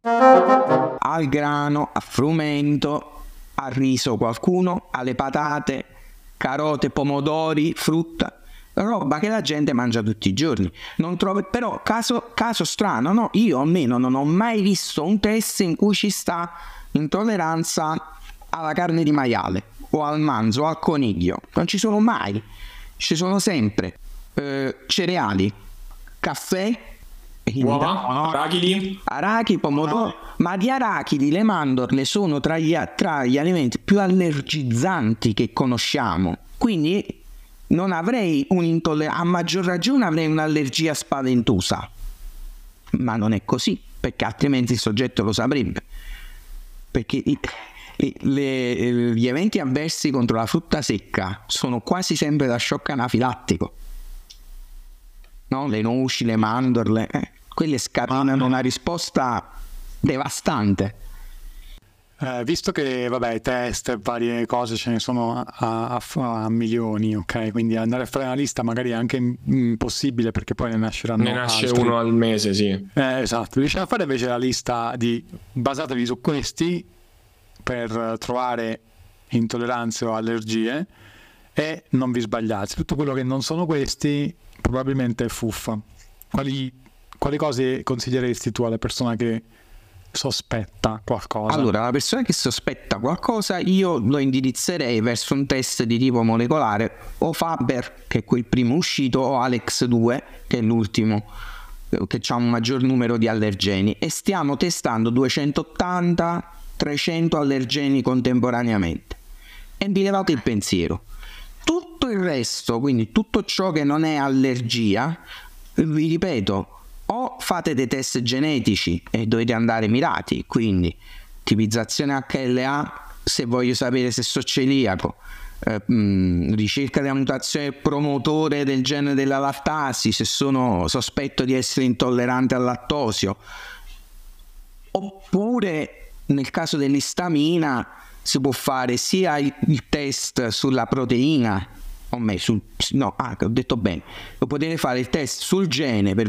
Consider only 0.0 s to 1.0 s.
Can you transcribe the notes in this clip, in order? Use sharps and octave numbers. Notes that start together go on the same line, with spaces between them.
A#3
C4
F#3 A#3
G#3 C4
C3 D#3